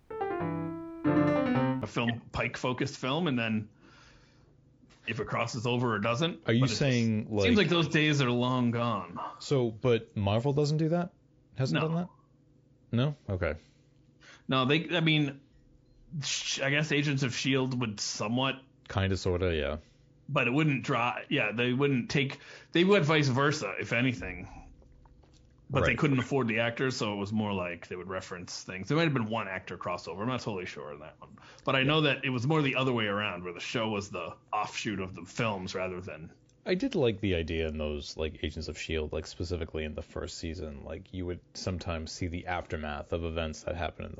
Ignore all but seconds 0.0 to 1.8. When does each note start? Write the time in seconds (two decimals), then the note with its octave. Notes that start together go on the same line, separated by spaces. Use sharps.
0.10 A4
0.21 G4
0.30 F4
0.40 G2 E3 E4
1.04 G2 D3 F3 D4
1.16 D3 D4
1.27 D4
1.36 C4
1.46 B3
1.55 C3 C4